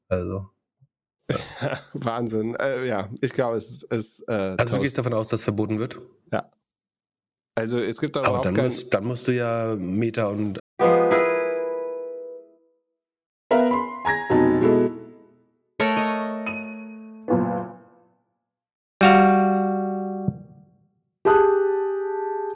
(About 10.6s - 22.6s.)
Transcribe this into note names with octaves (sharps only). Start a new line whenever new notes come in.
F3 G#3 B3 G4
E4 G#4 A#4 B4
B3 A#4 B4 E5 F5 A#5
B5 C6
G#5 A#5 G#6 A#6
F1 B2 F#3 B3 D#4 A5
B2 G#3 B3 E4 A4
A3 A#4 C#5
D#5
D#7
F#1 A#2 B3
G3 F#4 F5
G4 G#4 A5 D#6 F#6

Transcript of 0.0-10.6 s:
Also, Wahnsinn. Äh, ja, ich glaube, es ist. äh, also du gehst davon aus, dass verboten wird? also es gibt da Aber dann, kein, musst, dann musst du ja Meta und äh,